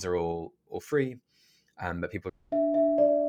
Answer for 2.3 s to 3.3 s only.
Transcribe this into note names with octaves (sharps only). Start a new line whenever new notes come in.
D4 E5
D4 E5
D5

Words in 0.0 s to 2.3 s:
are all all free, um, but people